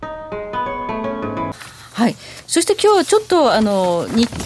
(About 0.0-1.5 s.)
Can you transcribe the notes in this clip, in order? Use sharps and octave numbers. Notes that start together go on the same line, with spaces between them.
D#4
G#3
B3
C#5
A3
C#4
G#2
E3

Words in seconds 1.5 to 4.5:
はい、そして今日はちょっとあの日